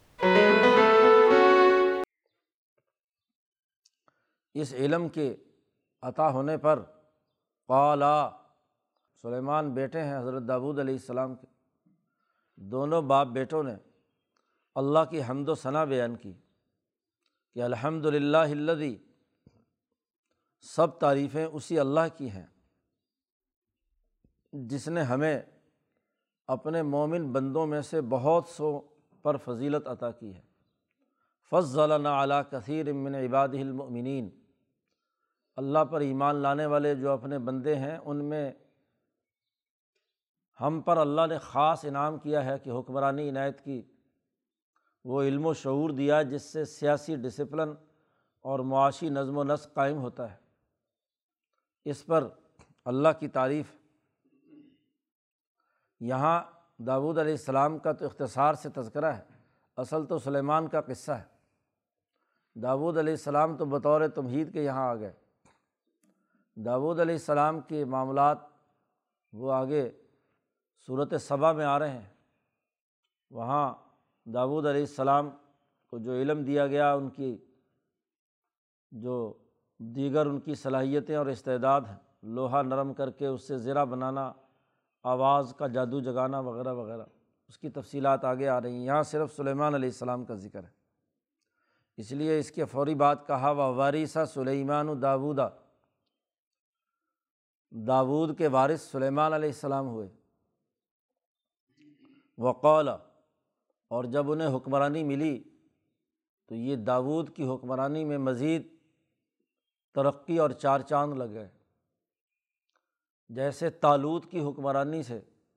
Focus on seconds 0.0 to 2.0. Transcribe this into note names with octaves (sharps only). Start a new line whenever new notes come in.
F#3 B4
G#3
A3
B3
A3 A4
B3
C#4 F#4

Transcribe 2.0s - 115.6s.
اس علم کے عطا ہونے پر قالا سلیمان بیٹے ہیں حضرت داود علیہ السلام کے۔ دونوں باپ بیٹوں نے اللہ کی حمد و ثناء بیان کی کہ الحمد للہ الدی سب تعریفیں اسی اللہ کی ہیں۔ جس نے ہمیں اپنے مومن بندوں میں سے بہت سو پر فضیلت عطا کی ہے۔ فض علیٰ کثیر امن عباد المنین اللہ پر ایمان لانے والے جو اپنے بندے ہیں، ان میں ہم پر اللہ نے خاص انعام کیا ہے کہ حکمرانی عنایت کی۔ وہ علم و شعور دیا جس سے سیاسی ڈسپلن اور معاشی نظم و نسق قائم ہوتا ہے۔ اس پر اللہ کی تعریف۔ یہاں داود علیہ السلام کا تو اختصار سے تذکرہ ہے، اصل تو سلیمان کا قصہ ہے۔ داود علیہ السلام تو بطور تمہید کے یہاں آ گئے۔ داود علیہ السلام کے معاملات وہ آگے صورت صبا میں آ رہے ہیں۔ وہاں داود علیہ السلام کو جو علم دیا گیا، ان کی جو دیگر ان کی صلاحیتیں اور استعداد ہیں۔ لوہا نرم کر کے اس سے زرہ بنانا، آواز کا جادو جگانا وغیرہ وغیرہ۔ اس کی تفصیلات آگے آ رہی ہیں۔ یہاں صرف سلیمان علیہ السلام کا ذکر ہے۔ اس لیے اس کے فوری بات کہا، و وارثہ سلیمان و داودا داود کے وارث سلیمان علیہ السلام ہوئے۔ وقول اور جب انہیں حکمرانی ملی تو یہ داود کی حکمرانی میں مزید ترقی اور چار چاند لگ گئے جیسے تالود کی حکمرانی سے،